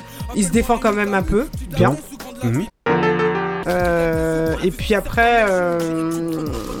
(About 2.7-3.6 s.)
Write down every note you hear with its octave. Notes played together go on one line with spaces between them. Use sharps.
E2 D3 F3 A#4
A4
A4
G4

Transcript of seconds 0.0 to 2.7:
il se défend quand même un peu, bien. Mhm.